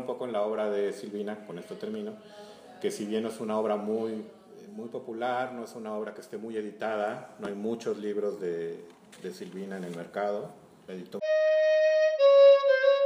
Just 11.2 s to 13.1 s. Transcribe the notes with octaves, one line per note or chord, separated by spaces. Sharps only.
D#5
C#5
C5
C#5